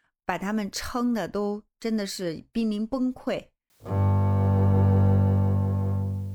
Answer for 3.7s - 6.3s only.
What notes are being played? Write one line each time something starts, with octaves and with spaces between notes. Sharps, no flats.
G1 G2